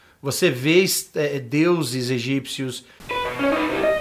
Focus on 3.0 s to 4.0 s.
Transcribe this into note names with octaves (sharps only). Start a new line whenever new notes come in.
B4
B2
C#4 C#5
D#4 B4
C3 G3
D#5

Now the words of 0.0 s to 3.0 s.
Você vê é, deuses egípcios,